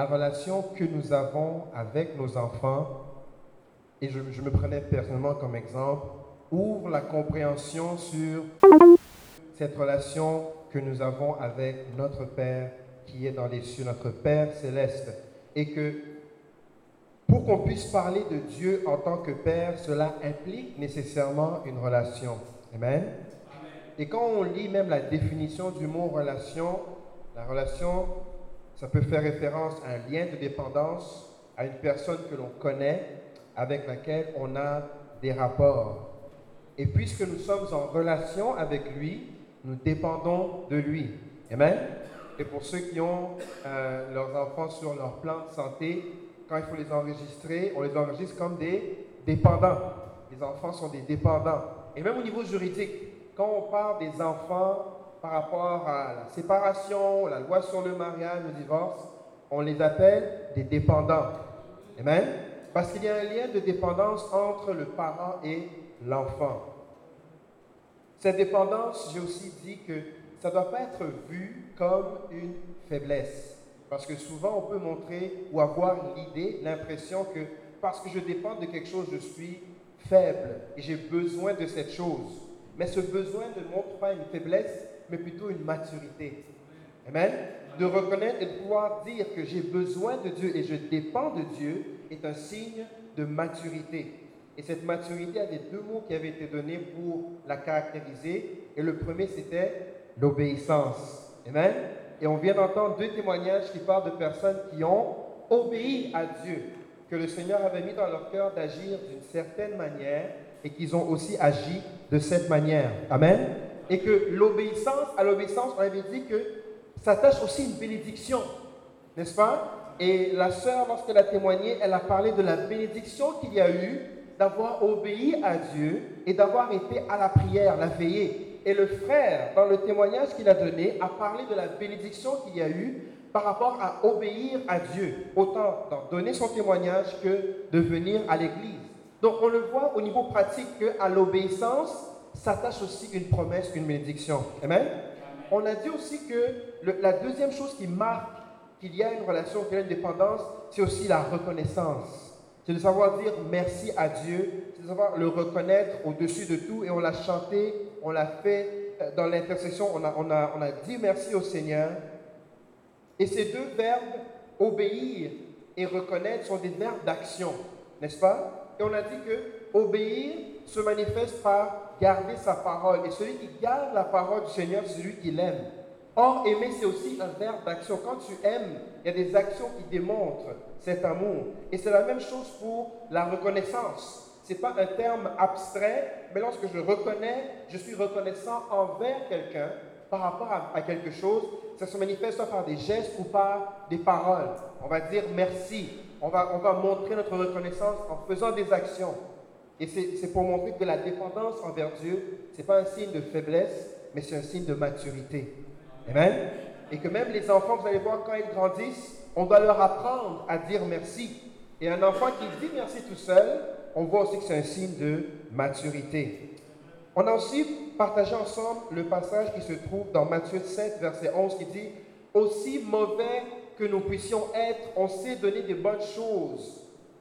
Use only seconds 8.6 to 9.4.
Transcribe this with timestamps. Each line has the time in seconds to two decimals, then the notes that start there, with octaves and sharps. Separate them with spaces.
8.63 G4
8.72 D#4
8.80 F4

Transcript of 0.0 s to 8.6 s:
relation que nous avons avec nos enfants, et je, me prenais personnellement comme exemple, ouvre la compréhension sur